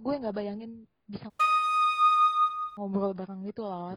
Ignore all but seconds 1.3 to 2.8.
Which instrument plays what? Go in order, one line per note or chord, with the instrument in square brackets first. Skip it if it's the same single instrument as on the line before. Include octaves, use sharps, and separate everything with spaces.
[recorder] D#6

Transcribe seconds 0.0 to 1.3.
gue nggak bayangin bisa